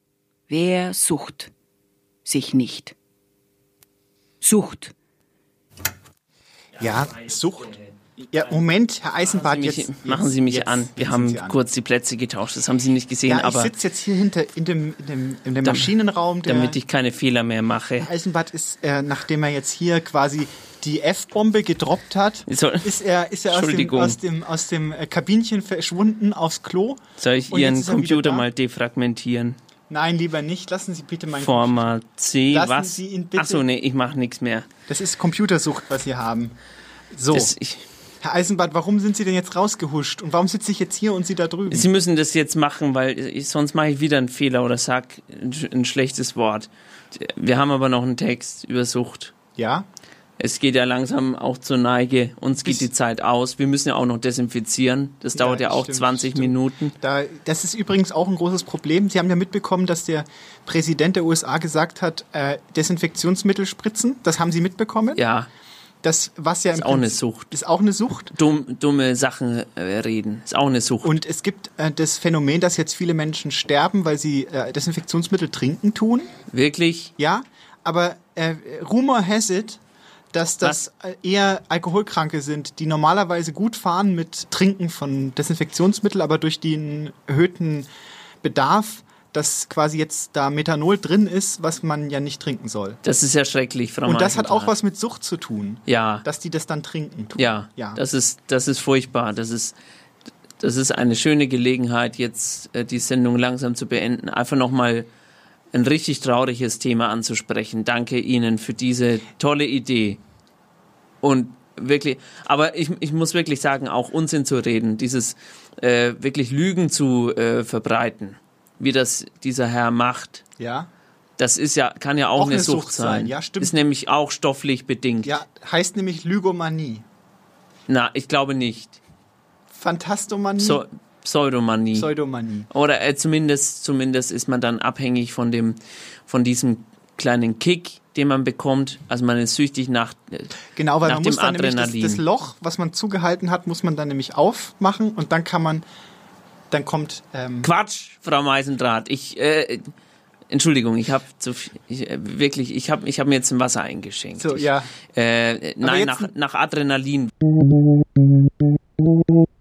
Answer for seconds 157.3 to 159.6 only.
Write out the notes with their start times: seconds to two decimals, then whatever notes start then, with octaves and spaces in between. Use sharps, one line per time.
157.41 D#3
157.61 C#3
157.71 D3
158.16 C#3
158.60 D3
158.99 D#3
159.06 E3
159.29 E3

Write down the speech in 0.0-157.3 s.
Wer sucht sich nicht? Sucht. Ja, Sucht. Ja, Moment, Herr Eisenbart, Machen Sie mich, jetzt, machen Sie mich jetzt, an. Wir haben kurz die Plätze getauscht. Das haben Sie nicht gesehen, Ja, ich aber sitze jetzt hier hinter in dem, in dem, in dem Maschinenraum. Der damit ich keine Fehler mehr mache. Eisenbart ist, äh, nachdem er jetzt hier quasi die F-Bombe gedroppt hat, Soll- ist er, ist er aus dem, aus dem, aus dem äh, Kabinchen verschwunden aufs Klo. Soll ich Ihren er Computer mal defragmentieren? Nein, lieber nicht. Lassen Sie bitte mein Format C, Lassen was? Sie ihn bitte- Achso, nee, ich mache nichts mehr. Das ist Computersucht, was Sie haben. So. Das, ich, Herr Eisenbart, warum sind Sie denn jetzt rausgehuscht? Und warum sitze ich jetzt hier und Sie da drüben? Sie müssen das jetzt machen, weil ich, sonst mache ich wieder einen Fehler oder sag ein, ein schlechtes Wort. Wir haben aber noch einen Text über Sucht. ja? Es geht ja langsam auch zur Neige. Uns geht die Zeit aus. Wir müssen ja auch noch desinfizieren. Das dauert ja, das auch stimmt, 20 stimmt. Minuten. Da, das ist übrigens auch ein großes Problem. Sie haben ja mitbekommen, dass der Präsident der USA gesagt hat, äh, Desinfektionsmittel spritzen. Das haben Sie mitbekommen? Ja, Das, was ja ist auch eine Sucht. Ist auch eine Sucht. Dumm, dumme Sachen äh, reden. Ist auch eine Sucht. Und es gibt äh, das Phänomen, dass jetzt viele Menschen sterben, weil sie äh, Desinfektionsmittel trinken tun. Wirklich? Ja, aber äh, Rumor has it, dass das äh, eher Alkoholkranke sind, die normalerweise gut fahren mit Trinken von Desinfektionsmittel, aber durch den erhöhten Bedarf, dass quasi jetzt da Methanol drin ist, was man ja nicht trinken soll. Das ist ja schrecklich, Frau Und das hat auch was mit Sucht zu tun, Ja, dass die das dann trinken. Tun. ja, ja. Das ist, das ist furchtbar. Das ist, das ist eine schöne Gelegenheit, jetzt äh, die Sendung langsam zu beenden. Einfach nochmal ein richtig trauriges Thema anzusprechen. Danke Ihnen für diese tolle Idee. Und wirklich, aber ich, ich muss wirklich sagen, auch Unsinn zu reden, dieses äh, wirklich Lügen zu äh, verbreiten, wie das dieser Herr macht, ja. das ist ja, kann ja auch, Auch eine, eine Sucht, Sucht sein. sein, ja, stimmt. Ist nämlich auch stofflich bedingt. Ja, heißt nämlich Lygomanie. Na, ich glaube nicht. Phantastomanie, So, Pseudomanie. Pseudomanie. Oder äh, zumindest, zumindest ist man dann abhängig von dem, von diesem kleinen Kick, den man bekommt. Also man ist süchtig nach, äh, Genau, weil nach man dem muss dann nämlich das, das Loch, was man zugehalten hat, muss man dann nämlich aufmachen und dann kann man, dann kommt, ähm, Quatsch, Frau Meisendraht. Ich, äh, Entschuldigung, ich habe zu viel, ich, äh, wirklich, ich habe ich hab mir jetzt ein Wasser eingeschenkt. so, ich, ja. Äh, nein, nach, nach Adrenalin.